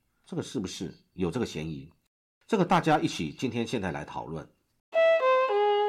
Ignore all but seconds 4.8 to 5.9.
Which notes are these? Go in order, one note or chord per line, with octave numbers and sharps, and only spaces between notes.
E5
C5
G#4